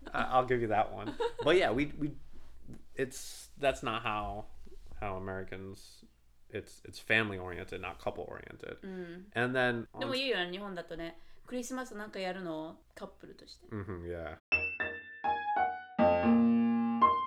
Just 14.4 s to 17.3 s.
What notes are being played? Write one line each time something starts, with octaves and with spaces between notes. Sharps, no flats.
E7
A6
G#5
F#5
F2
A#2
C6